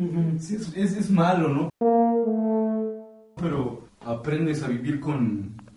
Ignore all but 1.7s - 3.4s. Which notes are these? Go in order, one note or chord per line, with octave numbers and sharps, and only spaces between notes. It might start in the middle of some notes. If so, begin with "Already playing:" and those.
A#3
A3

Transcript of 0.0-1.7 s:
Sí, es, es malo, ¿no?